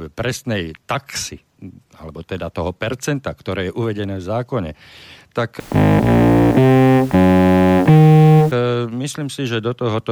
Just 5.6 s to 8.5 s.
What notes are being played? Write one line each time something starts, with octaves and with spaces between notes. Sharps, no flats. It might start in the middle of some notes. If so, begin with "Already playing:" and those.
G#1
A#1
C3
F#2
D#3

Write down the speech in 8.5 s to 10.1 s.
e, myslím si, že do tohoto